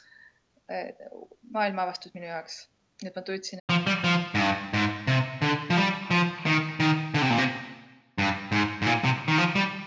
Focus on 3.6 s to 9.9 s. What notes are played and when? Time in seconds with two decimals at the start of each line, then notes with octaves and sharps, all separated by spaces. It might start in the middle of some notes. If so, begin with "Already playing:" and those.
3.69 F3
3.87 G3
4.04 F3
4.35 G#2
4.39 G2
4.73 G#2
5.07 C3
5.42 D3
5.70 F3
5.77 G3
6.11 F3
6.46 D#3
6.80 D#3
7.14 D3
7.22 C3
7.30 A#2
7.38 C3
8.18 G2
8.52 G#2
8.82 G#2
8.87 A#2
9.04 C3
9.28 D#3
9.38 F3
9.55 G3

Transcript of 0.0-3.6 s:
äh, maailmaavastus minu jaoks. et ma tundsin